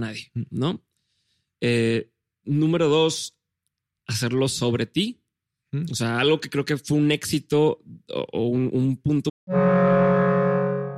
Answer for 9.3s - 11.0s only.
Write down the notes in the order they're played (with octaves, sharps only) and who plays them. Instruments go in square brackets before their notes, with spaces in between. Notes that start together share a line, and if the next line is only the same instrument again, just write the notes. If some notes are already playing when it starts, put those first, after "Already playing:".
[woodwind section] C#3 F3 F#3